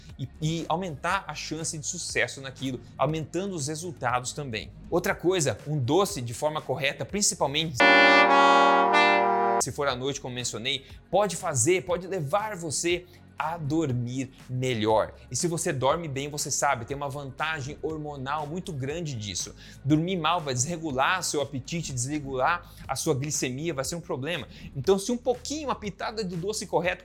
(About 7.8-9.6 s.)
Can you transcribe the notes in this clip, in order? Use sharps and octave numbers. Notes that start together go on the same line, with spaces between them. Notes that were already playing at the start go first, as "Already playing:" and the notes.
Already playing: A#2 G3 A#3 C#4 D4
C#4
D4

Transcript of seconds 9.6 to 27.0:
se for à noite, como mencionei, pode fazer, pode levar você a dormir melhor. E se você dorme bem, você sabe, tem uma vantagem hormonal muito grande disso. Dormir mal vai desregular seu apetite, desregular a sua glicemia, vai ser um problema. Então, se um pouquinho, uma pitada de doce correto,